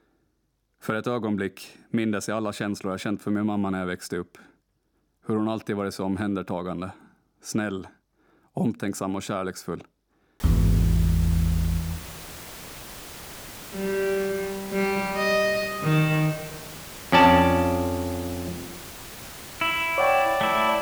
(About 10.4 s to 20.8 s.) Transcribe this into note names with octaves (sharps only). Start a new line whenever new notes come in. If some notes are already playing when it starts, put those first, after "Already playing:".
G#1 E2
G3
G3
D#5
D#3
F2 C#4 D5 A5
E4
C#5 D5 F#5 G5
A3 E4